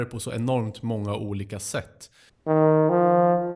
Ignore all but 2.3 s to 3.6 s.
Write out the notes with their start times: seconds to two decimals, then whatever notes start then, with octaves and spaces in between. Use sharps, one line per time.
2.47 D#3
2.90 F3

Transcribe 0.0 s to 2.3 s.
det på så enormt många olika sätt.